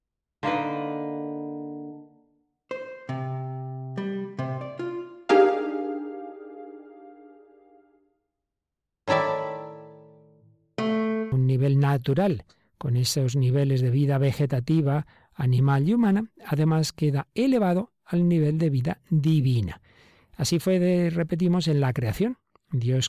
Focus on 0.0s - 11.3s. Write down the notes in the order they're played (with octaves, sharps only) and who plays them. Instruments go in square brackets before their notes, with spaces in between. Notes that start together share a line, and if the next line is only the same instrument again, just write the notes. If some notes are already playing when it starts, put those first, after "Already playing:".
[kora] D3 A#3 D#4 B4
[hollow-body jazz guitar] C5
C3
G3
C3
D5
F4
[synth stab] D4 D#4 G4 G#4 A#4 F5
[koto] A2 D#3 E4 D5 E5
[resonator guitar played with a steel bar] A3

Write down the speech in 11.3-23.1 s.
un nivel natural, con esos niveles de vida vegetativa, animal y humana, además queda elevado al nivel de vida divina. Así fue, de, repetimos, en la creación. Dios